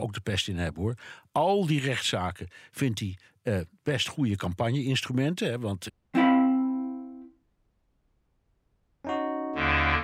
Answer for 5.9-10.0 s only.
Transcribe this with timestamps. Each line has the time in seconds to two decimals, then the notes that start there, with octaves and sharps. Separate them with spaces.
6.15 C4 E4 F5 B5
9.05 C#4 D#4 F#4
9.55 D#2 D3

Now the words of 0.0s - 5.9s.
ook de pest in hebben hoor. Al die rechtszaken vindt hij uh, best goede campagne-instrumenten. Hè, want